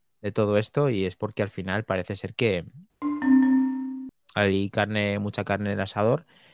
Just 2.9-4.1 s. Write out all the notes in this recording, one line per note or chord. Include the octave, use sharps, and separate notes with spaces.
D4
C4
C4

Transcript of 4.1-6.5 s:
hay carne, mucha carne en el asador,